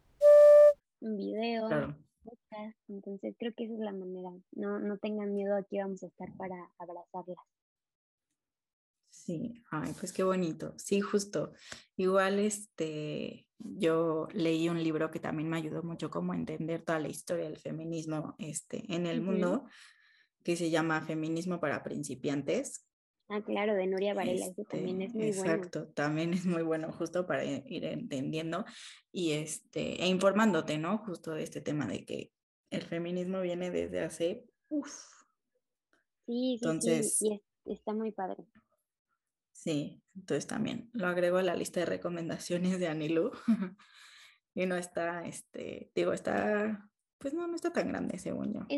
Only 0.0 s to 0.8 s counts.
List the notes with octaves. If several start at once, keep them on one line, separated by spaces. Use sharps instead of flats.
D5